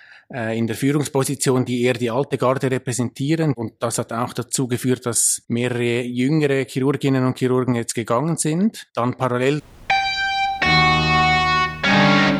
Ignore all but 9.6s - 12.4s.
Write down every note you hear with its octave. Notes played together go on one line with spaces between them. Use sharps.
G5
D#2 F#4
D3 G3 C#4 D#4